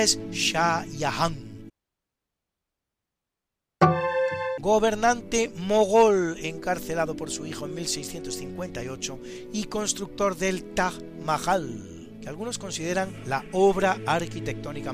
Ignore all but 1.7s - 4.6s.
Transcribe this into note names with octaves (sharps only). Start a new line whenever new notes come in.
F2 F#4 C5 A5 D6